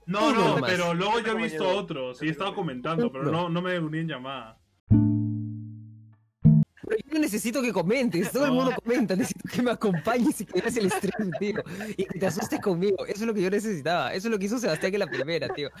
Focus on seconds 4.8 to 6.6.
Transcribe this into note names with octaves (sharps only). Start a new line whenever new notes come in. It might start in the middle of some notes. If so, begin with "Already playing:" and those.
A2 A3 D4
D#3 A3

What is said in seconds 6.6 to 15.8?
Pero yo necesito que comentes. Todo el No. mundo comenta. Necesito que me acompañes y que veas el stream, tío. Y que te asustes conmigo. Eso es lo que yo necesitaba. Eso es lo que hizo Sebastián en la primera, tío.